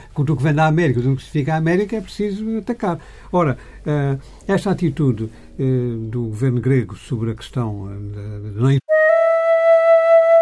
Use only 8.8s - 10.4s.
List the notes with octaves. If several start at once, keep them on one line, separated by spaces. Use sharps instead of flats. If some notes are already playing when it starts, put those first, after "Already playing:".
D#5
E5